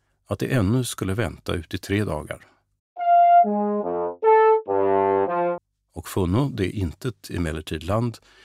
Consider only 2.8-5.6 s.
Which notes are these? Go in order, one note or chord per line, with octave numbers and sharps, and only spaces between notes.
F5
G#3
F2
A4
G2
F3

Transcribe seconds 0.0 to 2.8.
att de ännu skulle vänta ut i tre dagar